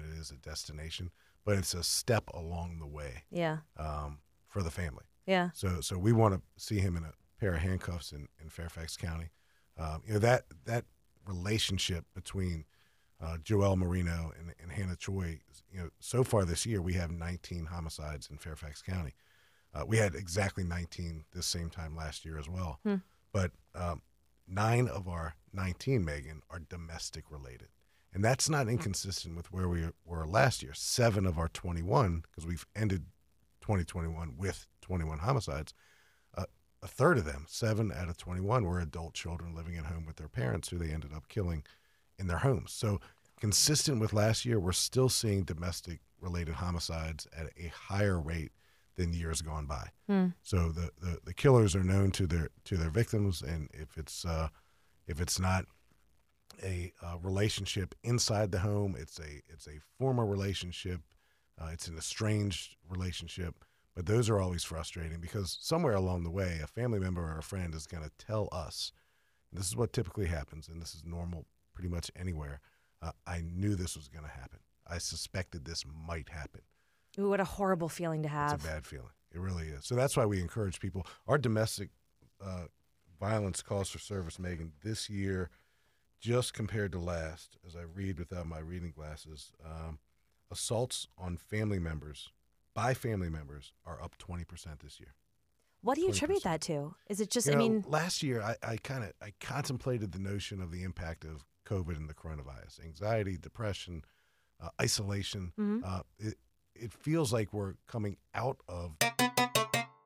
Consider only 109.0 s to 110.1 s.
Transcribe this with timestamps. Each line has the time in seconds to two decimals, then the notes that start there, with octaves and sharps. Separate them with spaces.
109.01 A#3
109.19 B3
109.37 B3
109.55 A3
109.74 A#3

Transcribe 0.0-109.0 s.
it is a destination, but it's a step along the way Yeah. um, for the family. Yeah. So so we want to see him in a pair of handcuffs in, in Fairfax County. Um, you know that that relationship between uh, Joel Merino and, and Hannah Choi. You know, so far this year we have 19 homicides in Fairfax County. Uh, we had exactly 19 this same time last year as well. But um, nine of our 19, Megan, are domestic related. And that's not inconsistent with where we were last year. Seven of our 21, because we've ended 2021 with 21 homicides, uh, a third of them, seven out of 21, were adult children living at home with their parents who they ended up killing in their homes. So, consistent with last year, we're still seeing domestic related homicides at a higher rate than years gone by. So the, the, the killers are known to their to their victims, and if it's uh, if it's not a uh, relationship inside the home, it's a it's a former relationship, uh, it's an estranged relationship. But those are always frustrating because somewhere along the way, a family member or a friend is going to tell us, this is what typically happens, and this is normal pretty much anywhere. Uh, I knew this was going to happen. I suspected this might happen. Ooh, what a horrible feeling to have. It's a bad feeling. It really is. So that's why we encourage people. Our domestic uh, violence calls for service, Megan, this year, just compared to last, as I read without my reading glasses, um, assaults on family members by family members are up 20% this year. what do you attribute that to? Is it just, You I mean, last year I, I kind of I contemplated the notion of the impact of COVID and the coronavirus, anxiety, depression, uh, isolation. Mm-hmm. Uh, it it feels like we're coming out of